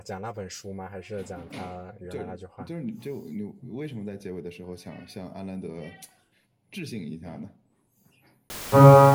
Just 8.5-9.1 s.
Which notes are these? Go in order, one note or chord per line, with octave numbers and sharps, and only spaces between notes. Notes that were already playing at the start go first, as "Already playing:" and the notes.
C#3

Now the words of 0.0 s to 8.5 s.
讲那本书吗？还是讲他原来那句话？就是你就你为什么在结尾的时候想向阿兰德致敬一下呢？